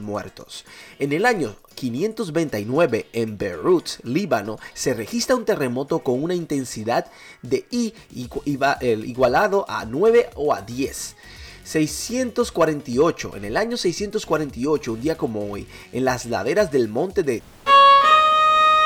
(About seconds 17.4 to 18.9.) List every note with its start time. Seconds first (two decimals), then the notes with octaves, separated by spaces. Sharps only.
17.67 C#5
18.03 D#5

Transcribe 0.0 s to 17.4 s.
muertos. En el año 529 en Beirut, Líbano, se registra un terremoto con una intensidad de I igualado a 9 o a 10. 648, en el año 648, un día como hoy, en las laderas del monte de